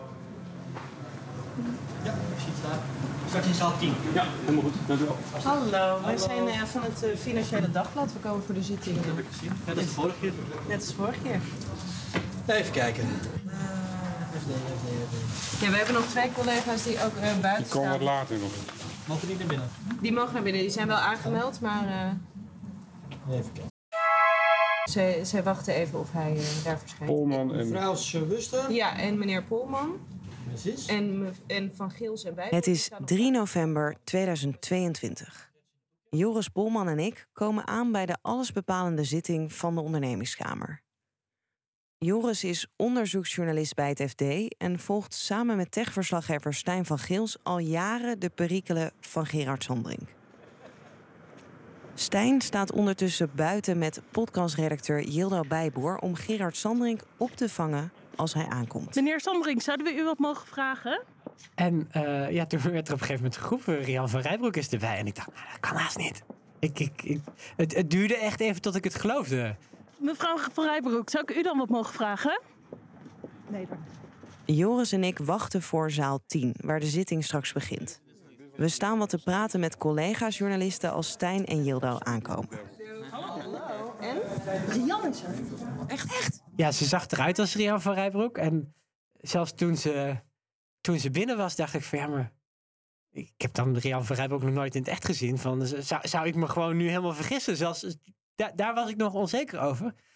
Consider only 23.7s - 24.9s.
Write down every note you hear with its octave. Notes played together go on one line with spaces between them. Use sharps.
E5 G#5 C6 C#6